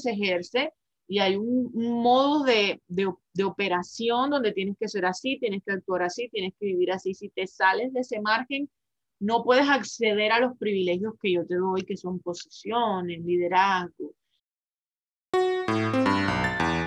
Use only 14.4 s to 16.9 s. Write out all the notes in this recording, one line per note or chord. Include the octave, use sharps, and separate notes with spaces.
F#4
A2
C4
G2
B1
A6
E2